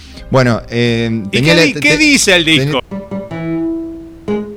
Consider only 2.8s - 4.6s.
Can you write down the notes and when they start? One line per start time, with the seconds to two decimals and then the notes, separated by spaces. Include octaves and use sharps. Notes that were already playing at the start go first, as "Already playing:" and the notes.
2.91 G3
3.11 G3
3.31 E3
4.28 G#3